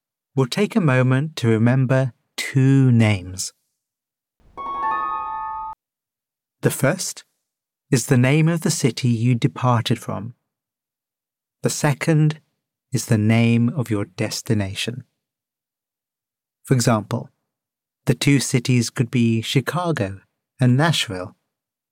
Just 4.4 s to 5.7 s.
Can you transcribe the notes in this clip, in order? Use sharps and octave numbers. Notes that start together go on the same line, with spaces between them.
C#6
A#5
G#5
A5
D#6